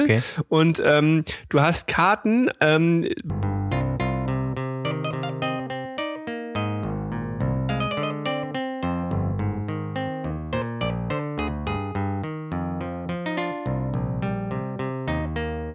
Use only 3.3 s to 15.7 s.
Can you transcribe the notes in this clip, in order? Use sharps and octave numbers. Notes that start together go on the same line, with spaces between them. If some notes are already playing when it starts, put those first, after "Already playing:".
Already playing: G1 G#2
G2
C2 F4
C2 F4
C3
C3
D#3 D5
D#5
C3
F5
C4 D#5
C4
D#4 D5
A#3
G#2 D#5
G#1
A#2
C2
G#3 F5
D#5
D5
D3
D#5
C4 D5
C4
F2 C5
G1
G#2
D#3
C4
D#2
A#2 C5
A#1 D5
D3 C5
D2 G#4
G2 G#4
G2
D#3
F2
F3
F3
D#4
D4 F4
C2
A#1
G3
C3
C3
D#2 D#4
A#3